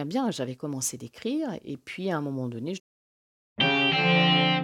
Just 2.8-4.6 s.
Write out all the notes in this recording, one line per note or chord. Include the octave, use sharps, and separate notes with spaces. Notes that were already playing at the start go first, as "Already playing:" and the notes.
C#3 G4
D3 F3 C4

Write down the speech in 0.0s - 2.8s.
bien, j'avais commencé d'écrire, et puis à un moment donné, je